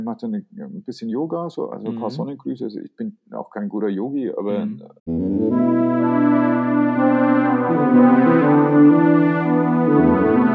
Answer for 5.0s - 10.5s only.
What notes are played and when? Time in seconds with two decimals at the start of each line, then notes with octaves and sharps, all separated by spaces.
5.07 E2
5.18 F#2
5.29 G2
5.39 A2
5.50 B2 E4
5.99 D4
6.96 B2 C4
7.44 B3
7.69 E3
7.77 D3
7.86 C3
7.93 B2 C4
8.09 C3
8.26 E3
8.42 D3 D4
8.91 E3
9.40 B3
9.88 D3 A3
10.00 E2
10.12 F#2
10.24 A2
10.36 C3